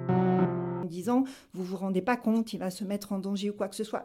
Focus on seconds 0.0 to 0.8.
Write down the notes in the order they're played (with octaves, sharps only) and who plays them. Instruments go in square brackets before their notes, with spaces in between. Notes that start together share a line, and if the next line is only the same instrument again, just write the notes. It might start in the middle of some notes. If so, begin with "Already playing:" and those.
Already playing: [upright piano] C3 F3
[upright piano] C2 [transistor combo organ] F#3
[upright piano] F3